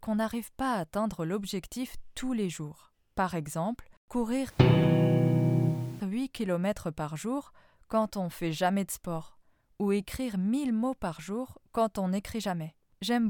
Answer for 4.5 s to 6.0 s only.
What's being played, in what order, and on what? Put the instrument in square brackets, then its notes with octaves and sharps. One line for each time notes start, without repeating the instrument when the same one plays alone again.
[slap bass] B2 D#3 E3 F#3